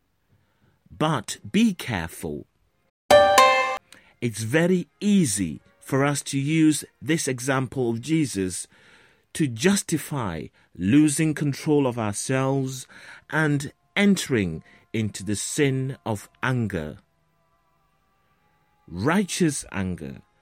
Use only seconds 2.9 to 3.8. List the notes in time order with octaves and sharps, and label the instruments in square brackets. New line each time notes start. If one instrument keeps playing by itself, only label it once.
[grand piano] D5 [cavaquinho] G5
[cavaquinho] C5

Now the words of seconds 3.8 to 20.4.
It's very easy for us to use this example of Jesus to justify losing control of ourselves and entering into the sin of anger. Righteous anger,